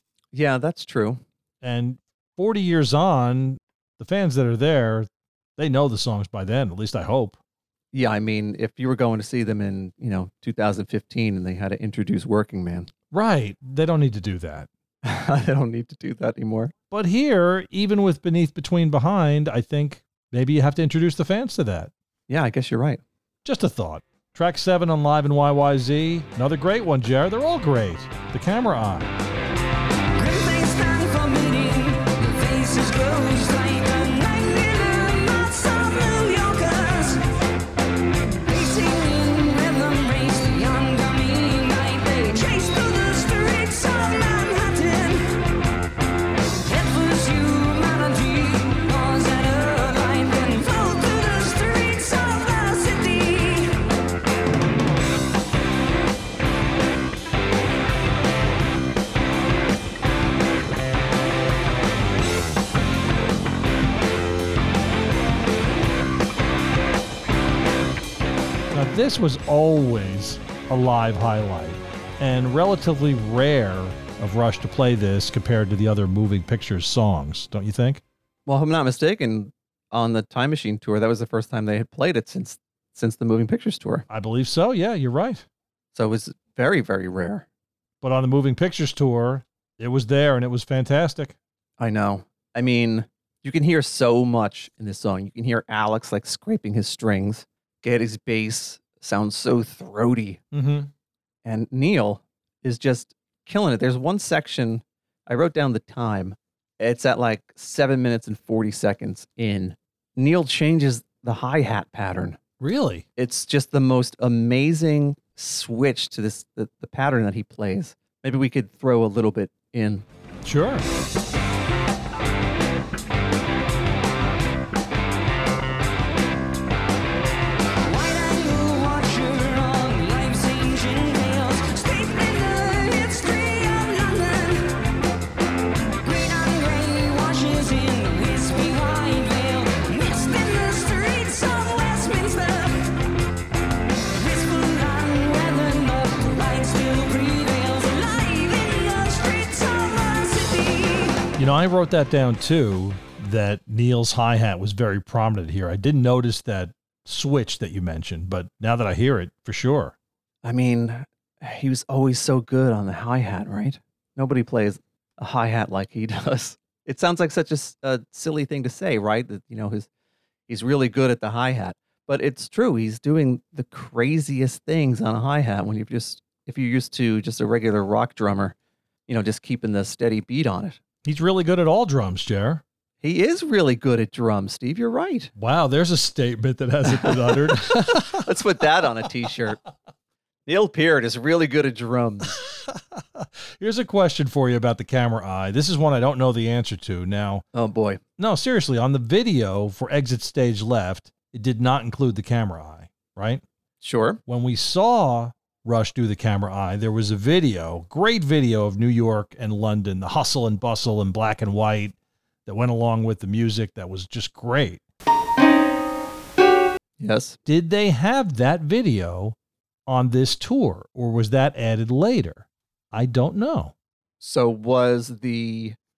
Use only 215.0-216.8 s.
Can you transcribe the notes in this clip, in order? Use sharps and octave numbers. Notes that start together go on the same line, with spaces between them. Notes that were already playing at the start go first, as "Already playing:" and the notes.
A#5
C4 C#4 D#4
F#4 G4 C#5